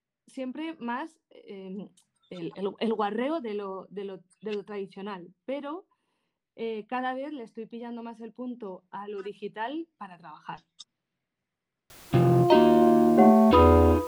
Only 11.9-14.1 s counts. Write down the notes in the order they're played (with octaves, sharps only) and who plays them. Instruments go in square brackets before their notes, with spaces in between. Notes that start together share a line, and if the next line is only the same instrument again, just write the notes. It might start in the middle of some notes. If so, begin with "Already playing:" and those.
[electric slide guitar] C3 E3 F3 [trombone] F4
[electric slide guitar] A#3 D#4 D#5 [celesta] F#4 A#5
[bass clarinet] A3 [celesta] G4 C#5 F#5
[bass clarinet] E2 [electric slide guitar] D#4 F4 G#4 [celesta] B4 B5 D#6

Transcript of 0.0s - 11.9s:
siempre más em, el, guarreo de lo, tradicional, pero eh, cada vez le estoy pillando más el punto a lo digital para trabajar.